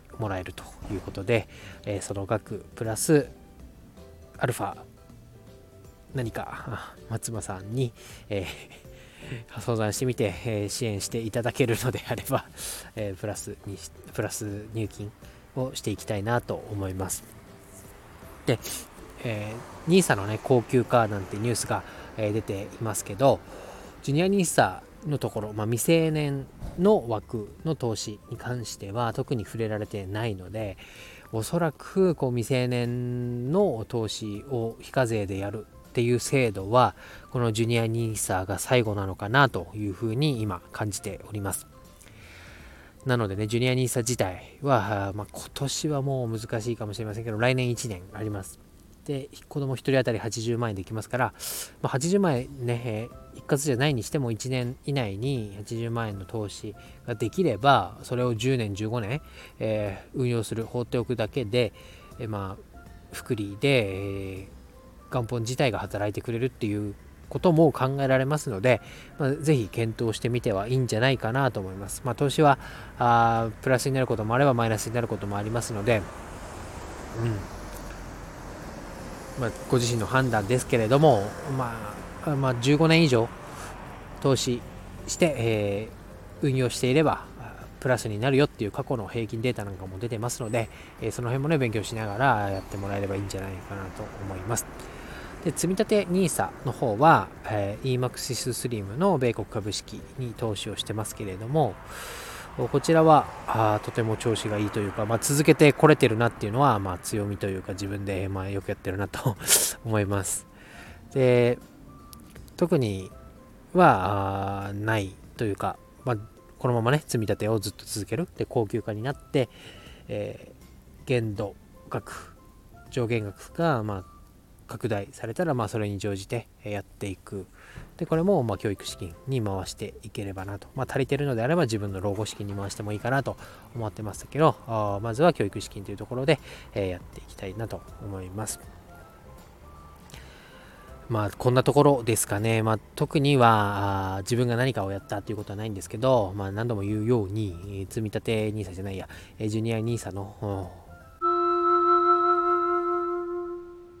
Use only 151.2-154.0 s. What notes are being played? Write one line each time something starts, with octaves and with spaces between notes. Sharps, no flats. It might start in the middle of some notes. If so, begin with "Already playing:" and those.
F4 E6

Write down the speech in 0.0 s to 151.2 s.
もらえるということで、えー、その額プラスアルファ何か松間さんに、えー、相談してみて、えー、支援していただけるのであれば、えー、プラスにプラス入金をしていきたいなと思います。で えー、NISA のね、高級化なんてニュースが、え、出ていますけど、ジュニア NISA のところ、まあ、未成年 の枠の投資に関しては特に触れられてないので、おそらくこう未成年の投資を非課税でやるっていう制度は、このジュニア NISA が最後なのかなというふうに今感じております。なのでね、ジュニア NISA 自体は、まあ、今年はもう難しいかもしれませんけど、来年1年あります。で子供1人当たり80万円できますから、まあ、80万円ね、え一括じゃないにしても1年以内に80万円の投資 ができればそれを10年15年、えー、運用する放っておくだけで、えー、まあ福利で、え、元本自体が働いてくれるっていうことも考えられますので、まあ、ぜひ検討してみてはいいんじゃないかなと思います。まあ、投資はあプラスになることもあればマイナスになることもありますので、うんまあ、ご自身の判断ですけれども、ま あまあ、15年以上 投資して、えー、運用していればプラスになるよっていう過去の平均データなんかも出てますので、えその辺もね勉強しながらやってもらえればいいんじゃないかなと思います。で積立 NISA の方は、えー、EMAXIS スリムの米国株式に投資をしてますけれども こちらはあとても調子がいいというか、まあ、続けてこれてるなっていうのは、まあ、強みというか自分で、まあ、よくやってるなと思います。で特にはないというか、まあ、このままね積み立てをずっと続ける。で高級化になって、えー、限度額上限額が、まあ、拡大されたら、まあ、それに乗じてやっていく。で、これも、ま、教育資金に回していければなと。まあ、足りてるのであれば自分の老後資金に回してもいいかなと思ってましたけど、あまずは教育資金というところで、えやっていきたいなと思います。まあ、こんなところですかね。まあ、特には自分が何かをやったということはないんですけど、まあ、何度も言うように、積立 NISA じゃないや、ジュニア NISA の